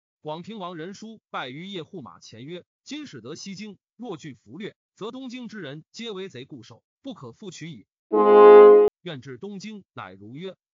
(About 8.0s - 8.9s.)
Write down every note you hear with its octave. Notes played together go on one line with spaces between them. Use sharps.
G#3 C4 D#4 F4 G#4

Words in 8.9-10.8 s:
愿至东京。乃如曰。